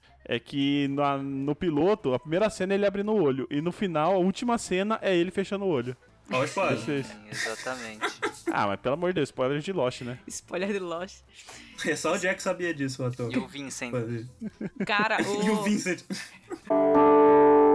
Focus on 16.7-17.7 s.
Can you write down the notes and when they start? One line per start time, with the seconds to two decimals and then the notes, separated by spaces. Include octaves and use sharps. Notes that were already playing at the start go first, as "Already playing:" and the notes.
Already playing: D3 G3 E5
16.94 D4
17.28 G3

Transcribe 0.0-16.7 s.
é que na- no piloto, a primeira cena é ele abrindo o olho. E no final, a última cena é ele fechando o olho. O spoiler. Sim, exatamente. Ah, mas pelo amor de Deus, spoiler de Lost, né? Spoiler de Lost. É só o Jack sabia disso, o ator. E o Vincent. Cara, E o o... Vincent.